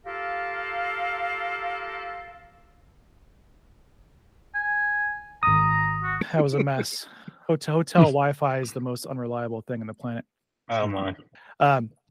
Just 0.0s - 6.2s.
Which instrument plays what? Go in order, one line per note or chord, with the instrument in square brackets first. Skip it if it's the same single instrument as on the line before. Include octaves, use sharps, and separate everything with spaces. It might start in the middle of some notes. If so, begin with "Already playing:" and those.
[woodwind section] F4 G4 A4 A#4 F5
[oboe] G#5
[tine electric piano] G#1 D#6 [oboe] A#5
[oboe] F#4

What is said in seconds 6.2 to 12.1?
That was a mess. Hotel hotel Wi-Fi is the most unreliable thing on the planet. Oh my. Um,